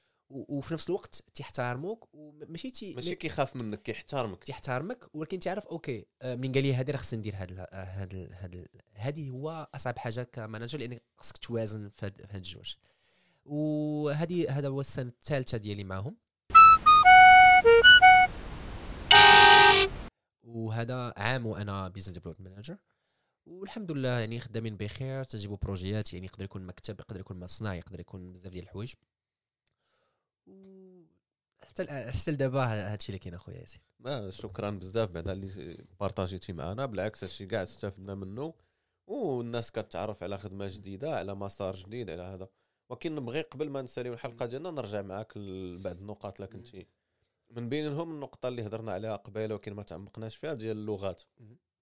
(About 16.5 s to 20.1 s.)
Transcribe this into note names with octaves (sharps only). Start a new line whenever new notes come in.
E6
D#6
F#5
A#4
F#6
F#5
G4 G#4 F#5 G5 A#5